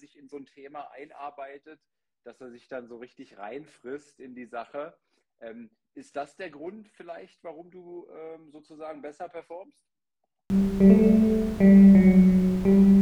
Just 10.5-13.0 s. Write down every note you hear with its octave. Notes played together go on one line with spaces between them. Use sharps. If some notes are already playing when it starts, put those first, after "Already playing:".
Already playing: G3
G3
A3
G3
F#3
G3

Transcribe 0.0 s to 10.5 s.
sich in so ein Thema einarbeitet, dass er sich dann so richtig reinfrisst in die Sache. Ähm, ist das der Grund vielleicht, warum du ähm, sozusagen besser performst?